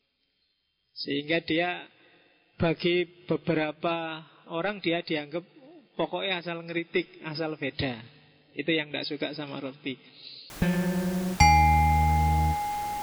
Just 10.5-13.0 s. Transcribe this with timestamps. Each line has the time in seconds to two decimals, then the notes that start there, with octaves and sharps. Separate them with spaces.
10.62 F3 F#3
11.40 D#2 G#5 C7